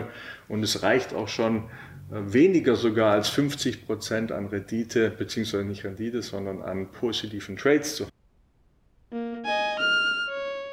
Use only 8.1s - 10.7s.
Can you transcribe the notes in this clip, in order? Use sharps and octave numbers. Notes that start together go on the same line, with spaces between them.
A#3
D#5 G#5
F6
C#5